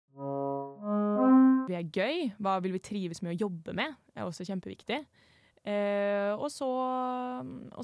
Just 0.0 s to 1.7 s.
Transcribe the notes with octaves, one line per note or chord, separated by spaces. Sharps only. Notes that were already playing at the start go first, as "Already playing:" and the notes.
C#3
G#3
C4